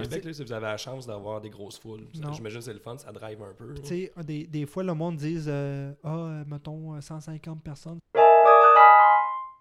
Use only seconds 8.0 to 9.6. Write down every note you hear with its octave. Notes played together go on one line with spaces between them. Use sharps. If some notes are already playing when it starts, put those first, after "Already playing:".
A#4 C#5 D#5 E5 G#5 A5
A#4 D5 D6 D#6 G#6
A5 D#6 F#6
D#5 G#5 B5 F6 B6
C6